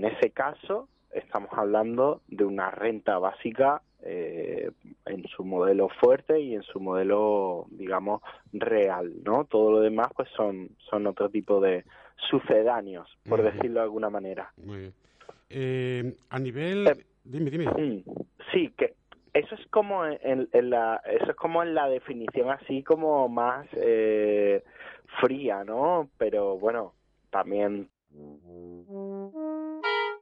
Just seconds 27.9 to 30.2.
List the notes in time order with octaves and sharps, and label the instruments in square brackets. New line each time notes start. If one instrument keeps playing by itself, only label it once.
[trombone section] D2
F2
G3
D#4
[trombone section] G#4 [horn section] A#4 B5